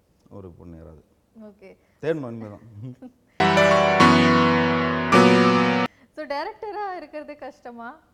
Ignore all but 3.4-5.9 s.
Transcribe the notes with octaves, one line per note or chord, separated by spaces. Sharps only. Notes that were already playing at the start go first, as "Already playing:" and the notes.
Already playing: F#2 E3 G3 E5 F#5 B5
D5
C#6
F#2 E3 B3 C#6
A#2 F#3 B3 D6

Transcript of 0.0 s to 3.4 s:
ஒரு பொண்ணு யாராவது. ஓகே. தேடணும் இனிமேல் தான்